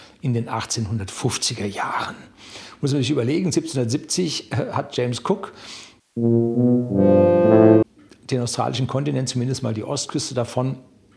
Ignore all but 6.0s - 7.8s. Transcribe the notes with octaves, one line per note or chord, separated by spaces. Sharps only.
A#2
B2
G2 F3
A2